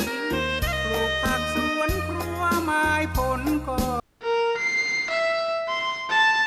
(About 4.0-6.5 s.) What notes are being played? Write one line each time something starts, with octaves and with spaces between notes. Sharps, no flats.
A#4
C7
E5
C6
A5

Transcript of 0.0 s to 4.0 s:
ปลูกผักสวนครัวไม้ผลก็